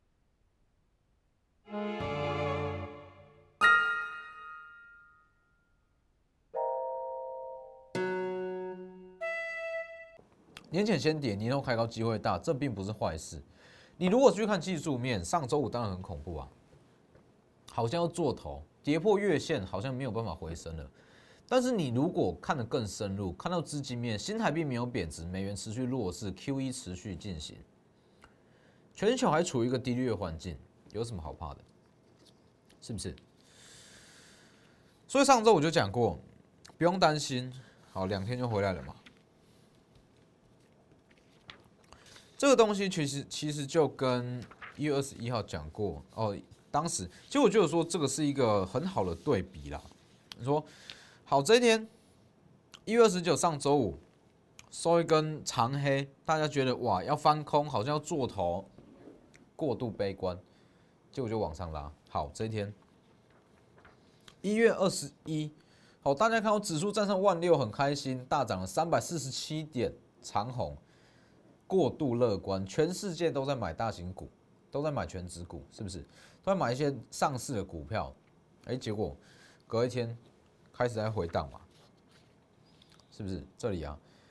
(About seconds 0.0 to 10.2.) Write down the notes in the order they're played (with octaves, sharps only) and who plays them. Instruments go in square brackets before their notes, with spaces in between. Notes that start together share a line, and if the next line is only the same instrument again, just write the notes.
[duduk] G#3 [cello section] F4 G#4 A4
[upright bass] F#2 G#3 [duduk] D3 [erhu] D5
[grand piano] D#6 F6 A#6
[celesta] A#4 C5 D#5 E5 G5 A#5
[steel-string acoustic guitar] F#3
[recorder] E5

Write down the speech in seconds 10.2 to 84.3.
年前先跌，年后开高机会大，这并不是坏事。你如果去看技术面，上周五当然很恐怖啊，好像要做头跌破月线，好像没有办法回升了。但是你如果看得更深入，看到资金面，新台币没有贬值，美元持续弱势，Q E 持续进行，全球还处于一个低利率环境，有什么好怕的？是不是？所以上周我就讲过，不用担心，好，两天就回来了嘛。这个东西其实其实就跟一月二十一号讲过哦，当时其实我觉得说这个是一个很好的对比啦。你说好这一天一月二十九上周五收一根长黑，大家觉得哇要翻空，好像要做头，过度悲观，结果就往上拉。好这一天一月二十一，好大家看到指数站上万六很开心，大涨了三百四十七点，长红。过度乐观，全世界都在买大型股，都在买全职股，是不是？都在买一些上市的股票，哎，结果隔一天开始在回档嘛，是不是？这里啊，